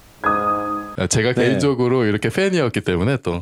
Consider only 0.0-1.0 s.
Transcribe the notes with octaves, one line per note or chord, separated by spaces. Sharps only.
G#2 D#6 G#6